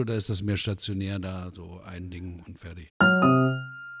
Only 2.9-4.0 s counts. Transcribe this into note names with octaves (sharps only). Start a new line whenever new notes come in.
F#3 F6
C3 D#6